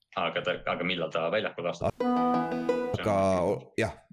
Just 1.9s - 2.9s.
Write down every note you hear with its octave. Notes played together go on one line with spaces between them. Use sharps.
B3 B4
E3
E3
B3
B4